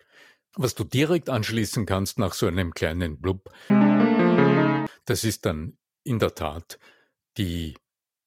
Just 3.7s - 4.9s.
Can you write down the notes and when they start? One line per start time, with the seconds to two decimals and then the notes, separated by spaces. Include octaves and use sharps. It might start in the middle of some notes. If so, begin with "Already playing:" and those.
Already playing: C3 G#3
3.81 D4
4.00 A3 A#3
4.19 F3
4.38 C#3
4.57 D#4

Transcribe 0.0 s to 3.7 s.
Was du direkt anschließen kannst nach so einem kleinen Blub,